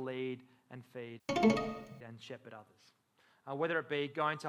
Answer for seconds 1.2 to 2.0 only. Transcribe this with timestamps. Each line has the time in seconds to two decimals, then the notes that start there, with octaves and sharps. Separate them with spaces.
1.29 C#4
1.36 F4
1.43 A3
1.50 C#4
1.57 D#5